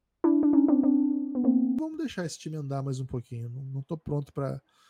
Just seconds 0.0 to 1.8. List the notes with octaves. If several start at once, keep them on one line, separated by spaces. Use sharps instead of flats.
D4 E4
D4
C#4 D#4
C4 D4
C4 D4
B3
A#3 C4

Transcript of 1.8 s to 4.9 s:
vamos deixar esse time andar mais um pouquinho. Não, não tô pronto para